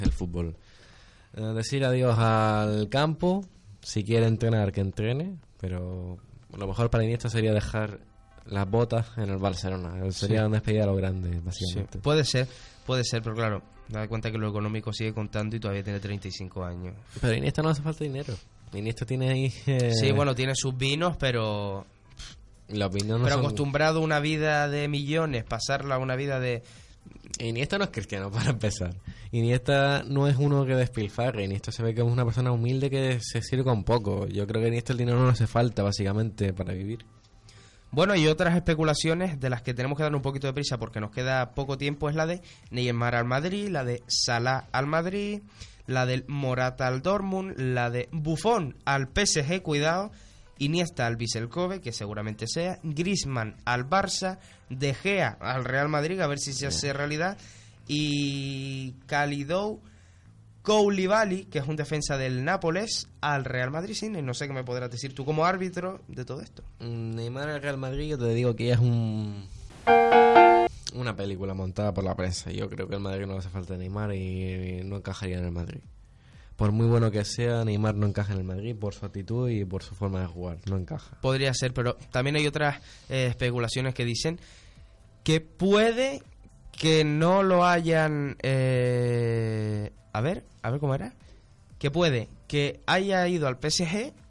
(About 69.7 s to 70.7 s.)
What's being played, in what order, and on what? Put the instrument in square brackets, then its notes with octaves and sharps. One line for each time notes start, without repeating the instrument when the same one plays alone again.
[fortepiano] A#3 [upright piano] F5 G5
[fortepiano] A#3 [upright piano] F#5 G#5
[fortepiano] F4 [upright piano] G5 A5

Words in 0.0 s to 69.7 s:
del fútbol. Eh, decir adiós al campo, si quiere entrenar, que entrene, pero lo mejor para Iniesta sería dejar las botas en el Barcelona. Sería Sí. una despedida a lo grande, básicamente. Puede ser, puede ser, pero claro, da cuenta que lo económico sigue contando y todavía tiene 35 años. Pero Iniesta no hace falta dinero. Iniesta tiene ahí... eh, Sí, bueno, tiene sus vinos, pero la opinión no pero son- acostumbrado a una vida de millones, pasarla a una vida de Iniesta no es cristiano, para empezar. Iniesta no es uno que despilfarre. Iniesta se ve que es una persona humilde que se sirve con poco. Yo creo que Iniesta el dinero no hace falta, básicamente, para vivir. Bueno, y otras especulaciones de las que tenemos que dar un poquito de prisa porque nos queda poco tiempo es la de Neymar al Madrid, la de Salah al Madrid, la del Morata al Dortmund, la de Buffon al PSG, cuidado, Iniesta al Vissel Kobe, que seguramente sea, Griezmann al Barça, De Gea al Real Madrid, a ver si se hace realidad, y Kalidou Koulibaly, que es un defensa del Nápoles, al Real Madrid, sí, no sé qué me podrás decir tú como árbitro de todo esto. Mm, Neymar al Real Madrid, yo te digo que es un,